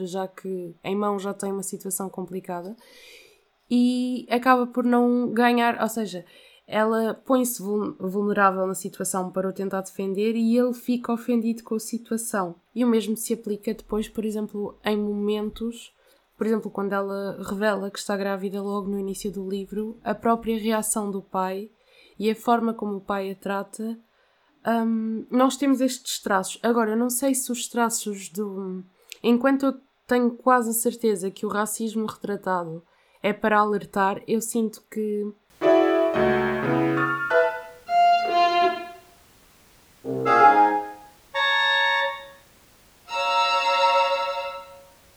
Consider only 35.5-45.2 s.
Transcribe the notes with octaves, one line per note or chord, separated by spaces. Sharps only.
E4 F#4 G#4 D5 E5
C#2 A3 F#4 D#5
C#3 B3 E4
C#6 D#6 F6 A6
B4 E5 A5 F#6
F5
F4
C2
A#2 C#4 G#4 F5 G5 E6
G#2 G#5
D#4
C#5 A5 A#5 C#6
C#5 F5 A#5 E6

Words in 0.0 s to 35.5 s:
já que em mão já tem uma situação complicada, e acaba por não ganhar, ou seja, ela põe-se vulnerável na situação para o tentar defender e ele fica ofendido com a situação. E o mesmo se aplica depois, por exemplo, em momentos, por exemplo, quando ela revela que está grávida logo no início do livro, a própria reação do pai e a forma como o pai a trata. Um, nós temos estes traços. Agora, eu não sei se os traços do. Enquanto eu tenho quase a certeza que o racismo retratado é para alertar, eu sinto que